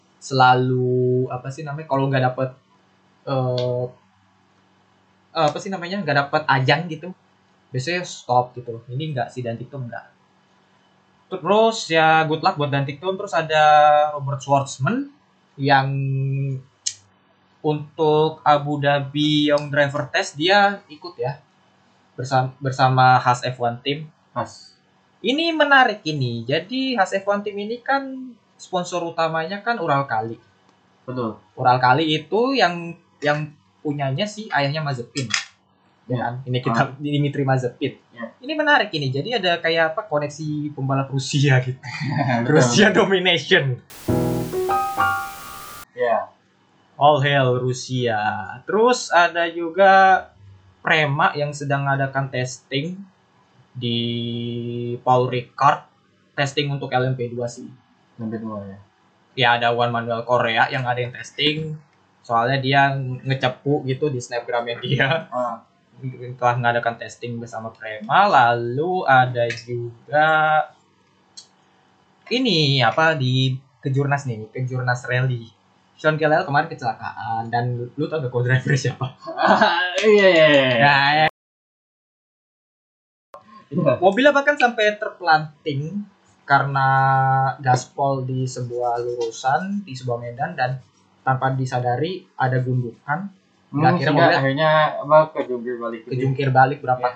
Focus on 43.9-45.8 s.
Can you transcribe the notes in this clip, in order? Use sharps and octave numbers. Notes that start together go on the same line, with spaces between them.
B1 E3
F#4
G5 D#6
G5 C#6 D6 F6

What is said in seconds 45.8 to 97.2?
ya All hail Rusia. Terus ada juga Prema yang sedang mengadakan testing di Paul Ricard. Testing untuk LMP2 sih. sampai dua ya? Ya ada Juan Manuel Korea yang ada yang testing. Soalnya dia ngecepu gitu di snapgramnya dia. Ah, telah mengadakan testing bersama Prema. Lalu ada juga ini apa di kejurnas nih kejurnas rally Sean Kellel kemarin kecelakaan dan lu tau gak co-driver siapa? iya iya iya. Nah, ya. Iya. mobilnya bahkan sampai terpelanting karena gaspol di sebuah lurusan di sebuah medan dan tanpa disadari ada gundukan Hmm, sehingga mobilnya- akhirnya apa kejungkir balik ke kejungkir balik berapa Iya.